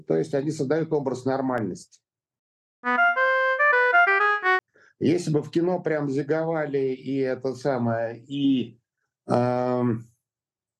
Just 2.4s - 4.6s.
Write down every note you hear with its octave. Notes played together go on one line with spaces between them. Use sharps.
B3
F5
C5
D5
B4
F5
G4
G#4
F#4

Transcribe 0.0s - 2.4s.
То есть они создают образ нормальности.